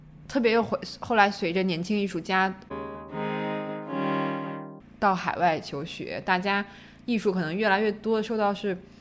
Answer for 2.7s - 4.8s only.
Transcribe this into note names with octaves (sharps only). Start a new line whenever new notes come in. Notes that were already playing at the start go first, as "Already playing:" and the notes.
Already playing: D#2 C#3 G#3
D#3 G#3 C4 D#4
D#3 G3 C#4 F4